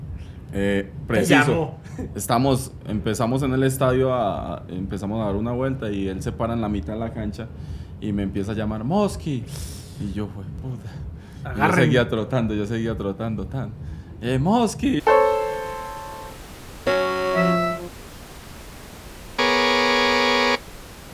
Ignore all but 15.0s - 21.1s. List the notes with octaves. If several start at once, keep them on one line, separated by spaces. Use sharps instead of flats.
A4 C5 C#5
F#3 C#4
F3 E5
B3 G#4 A#4 C#5 D6